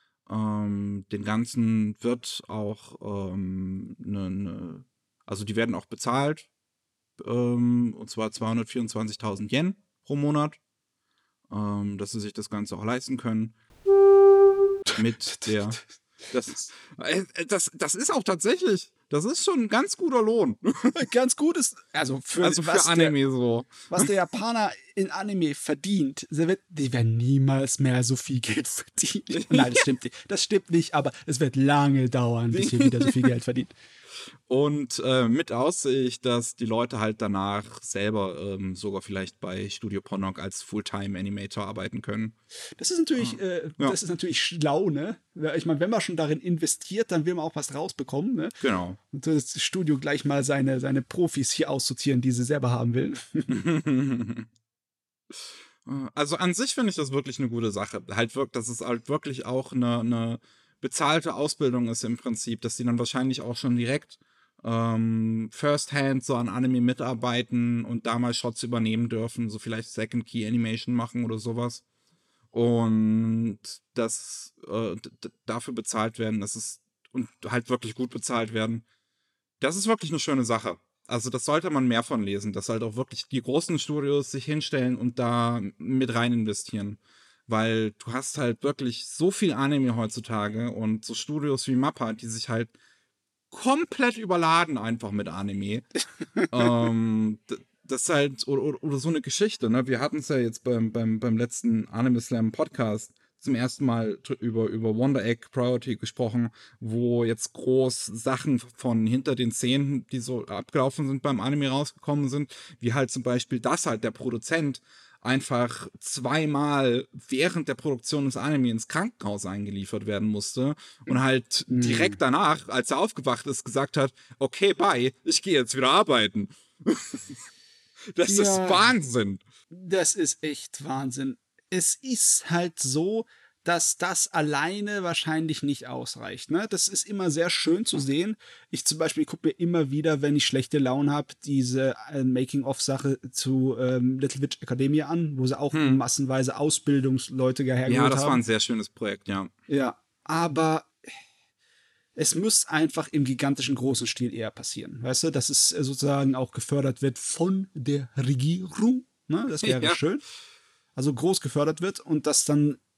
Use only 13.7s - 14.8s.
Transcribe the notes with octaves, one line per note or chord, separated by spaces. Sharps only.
G4